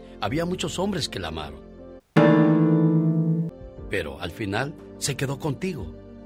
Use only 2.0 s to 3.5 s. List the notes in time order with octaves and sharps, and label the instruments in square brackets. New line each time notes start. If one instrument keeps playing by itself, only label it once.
[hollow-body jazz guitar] D#3 E3 A3 A#3 D4